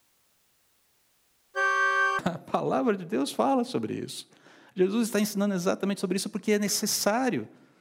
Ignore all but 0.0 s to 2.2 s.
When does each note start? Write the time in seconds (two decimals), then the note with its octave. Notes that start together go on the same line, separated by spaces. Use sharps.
1.56 G4 C#5 G6